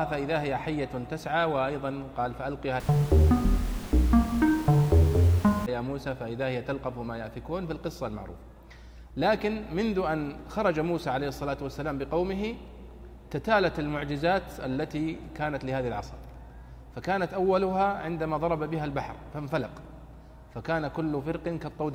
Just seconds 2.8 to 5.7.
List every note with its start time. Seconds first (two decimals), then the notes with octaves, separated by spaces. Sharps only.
2.89 D3
3.12 D#2
3.31 B3
3.44 E1
3.93 B1
4.13 A#3
4.42 D#4
4.68 D3
4.92 E2
5.15 F2
5.45 G#3